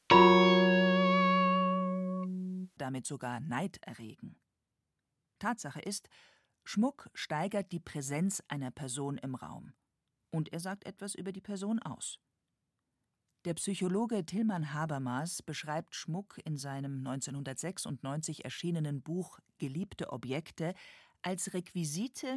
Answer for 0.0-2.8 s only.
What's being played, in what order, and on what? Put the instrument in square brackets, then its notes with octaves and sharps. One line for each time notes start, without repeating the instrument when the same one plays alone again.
[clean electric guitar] F#3 F#4 A#4 [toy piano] F4 B5 [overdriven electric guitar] C#5